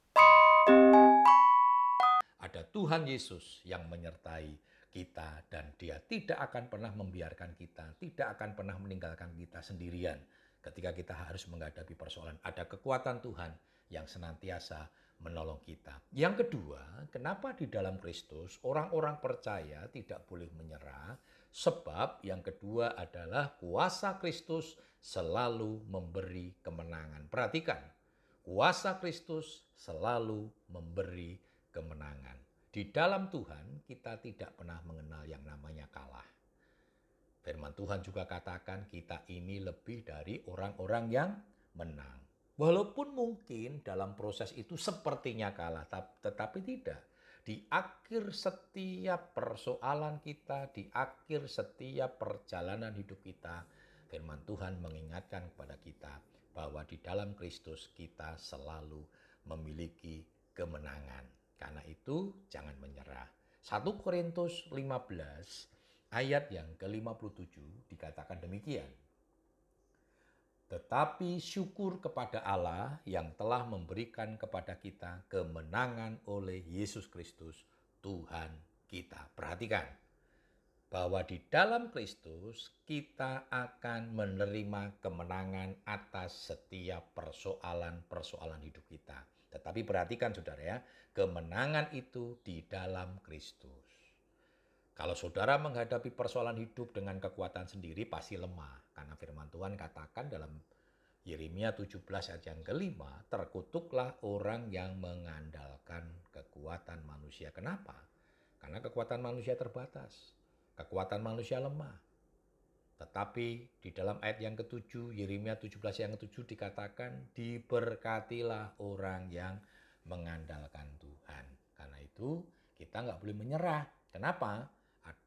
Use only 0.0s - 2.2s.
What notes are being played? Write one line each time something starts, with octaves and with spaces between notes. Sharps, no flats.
D#5 B5 C6 D#6 C#7
C4 G4 D#5
G#5
B5 C#6
F#5 D#6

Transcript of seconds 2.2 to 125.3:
ada Tuhan Yesus yang menyertai kita dan dia tidak akan pernah membiarkan kita, tidak akan pernah meninggalkan kita sendirian ketika kita harus menghadapi persoalan. Ada kekuatan Tuhan yang senantiasa menolong kita. Yang kedua, kenapa di dalam Kristus orang-orang percaya tidak boleh menyerah? Sebab yang kedua adalah kuasa Kristus selalu memberi kemenangan. Perhatikan, kuasa Kristus selalu memberi kemenangan. Di dalam Tuhan kita tidak pernah mengenal yang namanya kalah. Firman Tuhan juga katakan kita ini lebih dari orang-orang yang menang. Walaupun mungkin dalam proses itu sepertinya kalah, tetapi tidak. Di akhir setiap persoalan kita, di akhir setiap perjalanan hidup kita, firman Tuhan mengingatkan kepada kita bahwa di dalam Kristus kita selalu memiliki kemenangan. Karena itu jangan menyerah. 1 Korintus 15 ayat yang ke-57 dikatakan demikian. Tetapi syukur kepada Allah yang telah memberikan kepada kita kemenangan oleh Yesus Kristus, Tuhan kita. Perhatikan bahwa di dalam Kristus kita akan menerima kemenangan atas setiap persoalan-persoalan hidup kita. Tetapi perhatikan saudara ya, kemenangan itu di dalam Kristus. Kalau saudara menghadapi persoalan hidup dengan kekuatan sendiri pasti lemah. Karena firman Tuhan katakan dalam Yeremia 17 ayat yang kelima, terkutuklah orang yang mengandalkan kekuatan manusia. Kenapa? Karena kekuatan manusia terbatas. Kekuatan manusia lemah. Tetapi di dalam ayat yang ketujuh, Yeremia 17 yang ketujuh dikatakan, diberkatilah orang yang mengandalkan Tuhan. Karena itu kita nggak boleh menyerah. Kenapa?